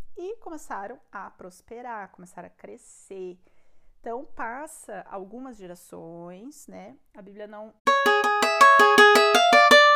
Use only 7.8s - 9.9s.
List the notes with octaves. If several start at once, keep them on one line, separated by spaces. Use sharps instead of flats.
C#5
G#4
G#4
E5
C#5
G#4
G#4
E5
F5
D5
D5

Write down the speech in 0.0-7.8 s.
e começaram a prosperar, começaram a crescer. Então passa algumas gerações, né? A Bíblia não